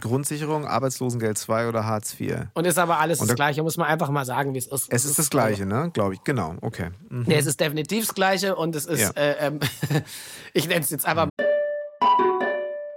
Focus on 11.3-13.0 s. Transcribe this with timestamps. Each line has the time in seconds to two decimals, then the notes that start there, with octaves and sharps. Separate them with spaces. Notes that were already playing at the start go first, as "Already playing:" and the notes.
11.39 D5
12.02 B5
12.19 F#4
12.40 D5